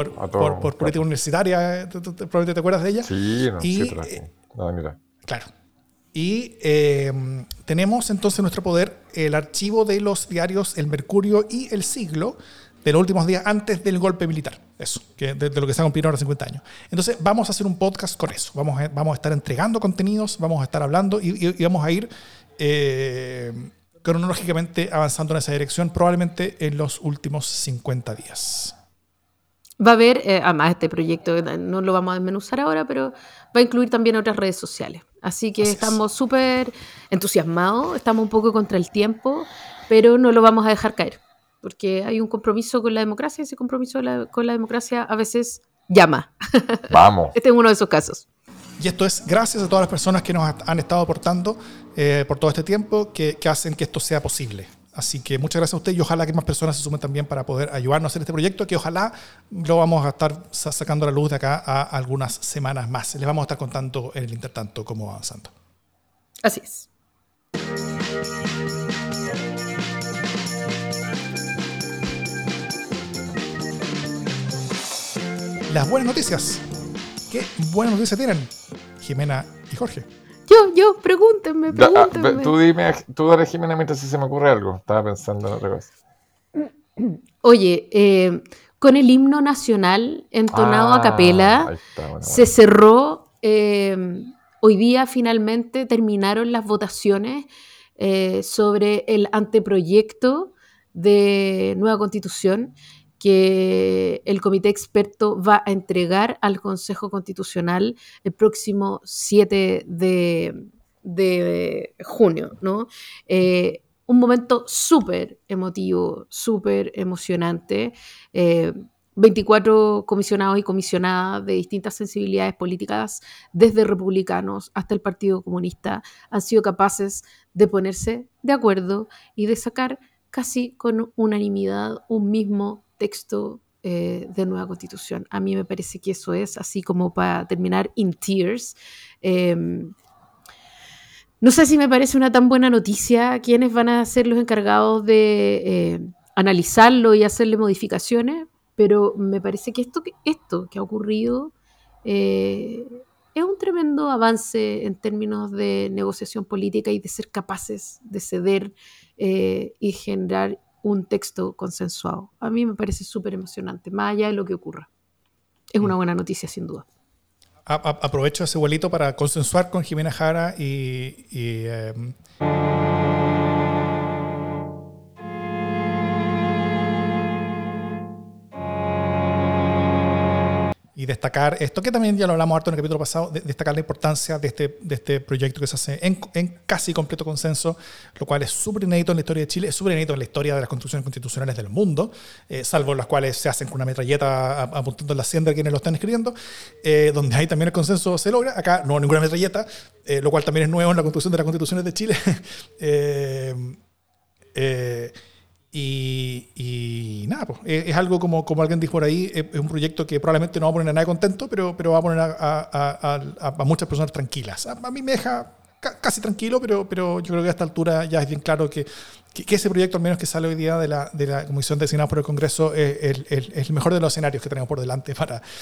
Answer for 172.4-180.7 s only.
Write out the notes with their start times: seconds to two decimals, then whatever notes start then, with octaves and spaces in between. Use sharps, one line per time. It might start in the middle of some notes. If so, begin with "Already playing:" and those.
Already playing: F#2 D3 F3 G#3 D4
175.20 G#2 F3 A3 F4 G#4
178.57 F#2 C#3 F3 G#3 C#4